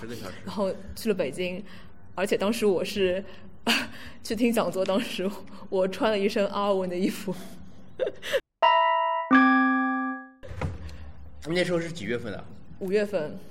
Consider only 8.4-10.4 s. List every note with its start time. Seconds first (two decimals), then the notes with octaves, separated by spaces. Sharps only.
8.62 E5 A#5 B5
9.31 C4 D6 G#6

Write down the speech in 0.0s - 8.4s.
十个小时。然后去了北京，而且当时我是去听讲座，当时我穿了一身阿尔文的衣服。